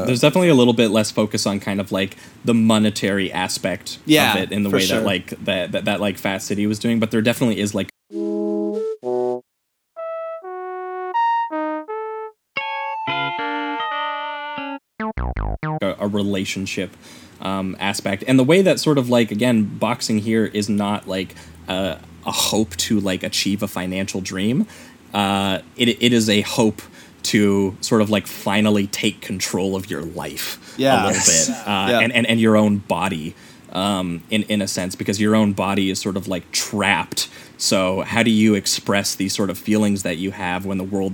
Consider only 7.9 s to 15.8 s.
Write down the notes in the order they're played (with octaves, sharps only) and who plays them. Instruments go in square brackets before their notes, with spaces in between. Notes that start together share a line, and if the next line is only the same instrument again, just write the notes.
[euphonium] G#3 [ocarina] E4
[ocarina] A4
[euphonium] B2 [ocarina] F#4
[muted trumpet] E5
F#4
A#5
D#4
A4
[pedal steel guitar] C#5 G#5 [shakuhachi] A5
[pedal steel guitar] C#3 B4 F5 [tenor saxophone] F4
[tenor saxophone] A#3 [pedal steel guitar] D4
[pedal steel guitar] D#5
[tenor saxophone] D4
[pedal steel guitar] C#4
[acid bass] A3
B1
G#1
D#3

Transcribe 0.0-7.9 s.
there's definitely a little bit less focus on kind of like the monetary aspect Yeah, of it in the way sure. that like that, that that like Fat City was doing, but there definitely is like